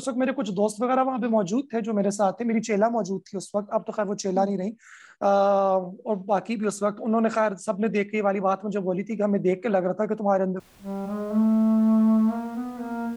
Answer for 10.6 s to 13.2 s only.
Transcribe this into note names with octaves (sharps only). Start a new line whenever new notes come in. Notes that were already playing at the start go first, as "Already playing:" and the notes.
G3
G#3
A3
A#3
B3
A#3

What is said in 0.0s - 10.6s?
उस वक्त मेरे कुछ दोस्त वगैरह वहाँ पे मौजूद थे जो मेरे साथ थे मेरी चेला मौजूद थी उस वक्त। अब तो खैर वो चेला नहीं रही। और बाकी भी उस वक्त उन्होंने खैर सबने देख के वाली बात मुझे बोली थी कि हमें देख के लग रहा था कि तुम्हारे अंदर